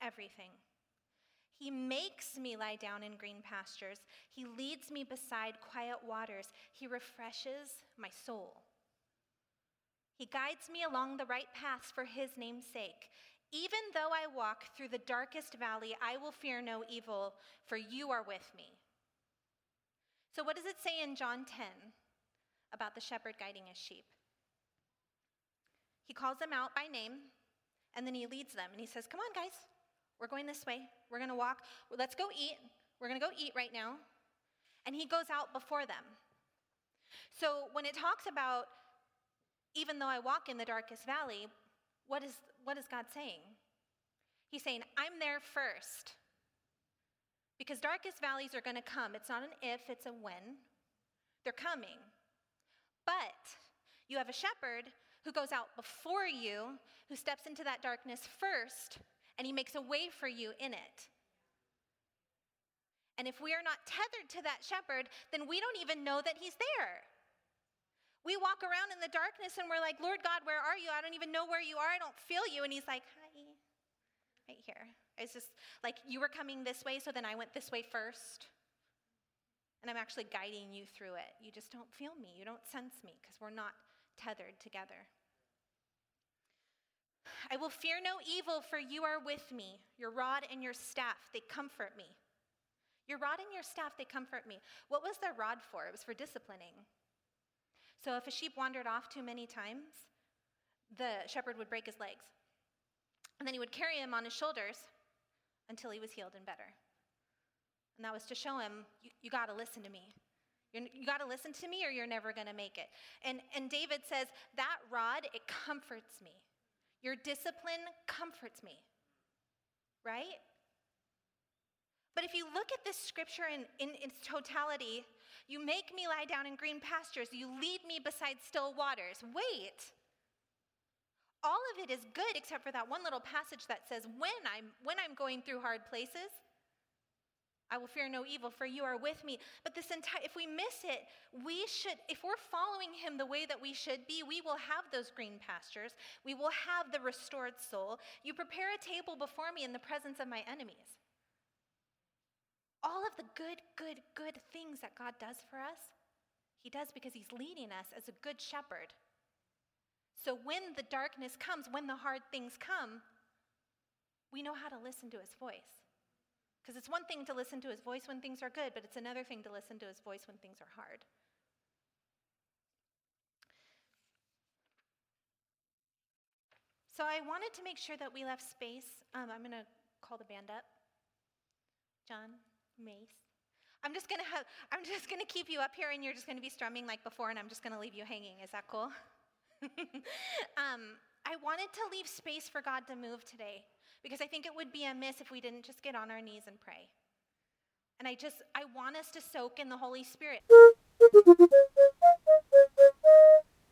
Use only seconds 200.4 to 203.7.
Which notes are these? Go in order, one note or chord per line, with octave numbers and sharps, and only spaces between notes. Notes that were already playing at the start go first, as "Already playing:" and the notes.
A#4
A#4
G#4
F4
F4
C#5
C#5
F5
D#5
C#5
C#5
D#5